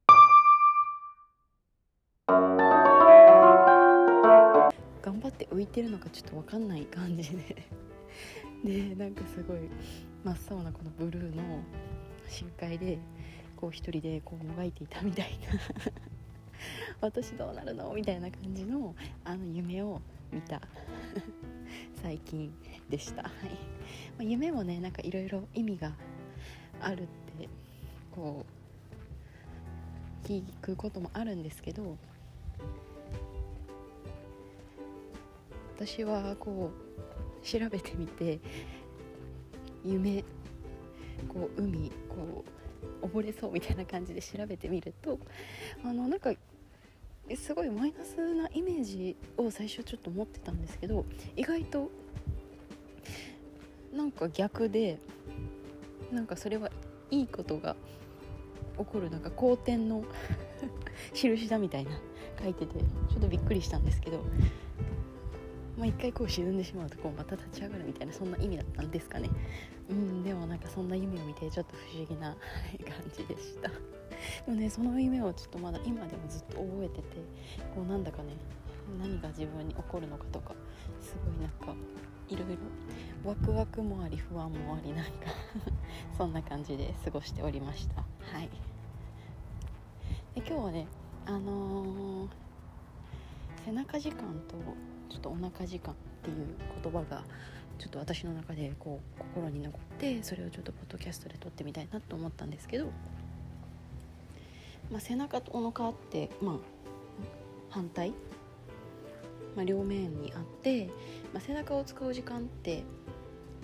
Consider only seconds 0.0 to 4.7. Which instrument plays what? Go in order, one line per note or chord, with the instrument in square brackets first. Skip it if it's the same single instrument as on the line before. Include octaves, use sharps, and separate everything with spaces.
[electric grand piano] D6
[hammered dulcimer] F#2
A5
D#4
C#5
E4
F#3
F4
G5
A#4
A3
D3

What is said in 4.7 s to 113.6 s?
頑張って浮いてるのかちょっと分かんない感じで。でなんかすごい真っ青なこのブルーの深海でこう一人でこうもがいていたみたいな。私どうなるのみたいな感じのあの夢を見た。最近でした、はい。ま、夢もねなんかいろいろ意味があるってこう聞くこともあるんですけど私はこう調べてみて夢こう海こう溺れそうみたいな感じで調べてみるとあのなんかすごいマイナスなイメージを最初ちょっと持ってたんですけど意外となんか逆でなんかそれはいいことが起こるなんか好転の印だみたいな書いててちょっとびっくりしたんですけどまあ、一回こう沈んでしまうとこうまた立ち上がるみたいなそんな意味だったんですかね。うんでもなんかそんな夢を見てちょっと不思議な感じでした。でもねその夢をちょっとまだ今でもずっと覚えててこうなんだかね何が自分に起こるのかとかすごいなんかいろいろワクワクもあり不安もありなんかそんな感じで過ごしておりました。はい。で今日はねあのー、背中時間とちょっとお腹時間っていう言葉がちょっと私の中でこう心に残ってそれをちょっとポッドキャストで撮ってみたいなと思ったんですけど、まあ、背中とお腹って、まあ、反対、まあ、両面にあって、まあ、背中を使う時間って、